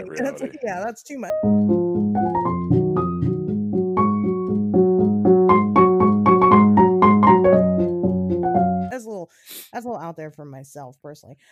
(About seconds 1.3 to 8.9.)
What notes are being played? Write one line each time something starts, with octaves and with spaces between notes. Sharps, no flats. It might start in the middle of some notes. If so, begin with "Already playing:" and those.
Already playing: D#5
G#2
F3
G#2
F#5
F3 G#5
A#5
F2 C6
D#3 F#3
F2 D#6
D#3 F#3
G#2
F#3
G#2 C#6
F#3
G#2
F#3
G#2
F#3
G#2 C6
F#3 C#6
G#2 C#6
F#3 C#6
C#6
G#2 C6
F#3 A#5
G#2 C6
C6
F#3 A#5
C#5
F#2 D#5
F3
F#2
F3
F#5
F#2 F5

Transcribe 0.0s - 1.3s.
that That's, reality yeah, that's too much.